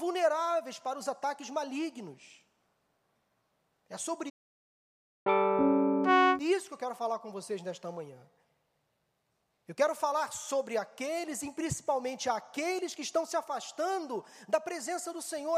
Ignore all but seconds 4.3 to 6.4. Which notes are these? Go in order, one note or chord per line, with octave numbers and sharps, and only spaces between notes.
G3 A4 D6
C#4
F#4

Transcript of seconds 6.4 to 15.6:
isso que eu quero falar com vocês nesta manhã. Eu quero falar sobre aqueles, e principalmente aqueles que estão se afastando da presença do Senhor,